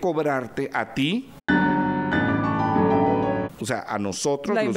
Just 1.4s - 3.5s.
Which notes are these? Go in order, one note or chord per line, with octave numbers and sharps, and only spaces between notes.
G1 G2 F#3 F#6 A6
A1 G2 E3 F#6 A6
B5 D6
A5 C#6
G5 B5
A1 G2 D3 F#3 A3
E5 G5
B4
C#5